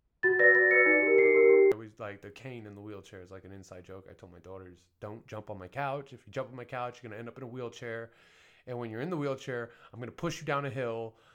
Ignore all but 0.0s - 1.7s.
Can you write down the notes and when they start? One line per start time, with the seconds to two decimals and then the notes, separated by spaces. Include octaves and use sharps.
0.23 F#4 A6
0.39 B4 D5 A#6
0.55 F#4 A6
0.71 B4 D5 C#7
0.86 D#4
1.02 G4 A#4
1.18 D#4 C7
1.34 G4 A#4
1.49 G4